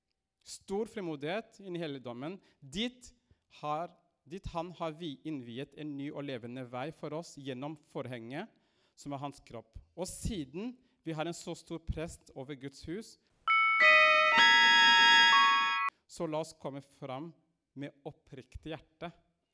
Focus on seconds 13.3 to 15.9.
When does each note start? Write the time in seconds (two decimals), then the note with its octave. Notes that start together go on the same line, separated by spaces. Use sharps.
13.48 E6 C#7
13.80 D#5 B6 D#7
14.34 A#5 G#6
15.32 C#6